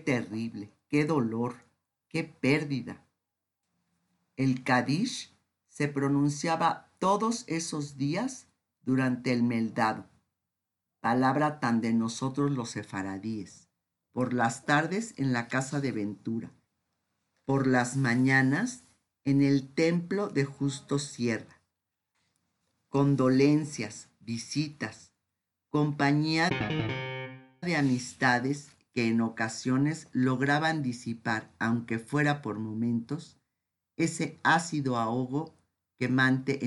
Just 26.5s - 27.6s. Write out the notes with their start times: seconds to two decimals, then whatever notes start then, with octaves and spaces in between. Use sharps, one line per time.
26.51 C3
26.60 G#2
26.70 D#3
26.79 A2
26.89 C3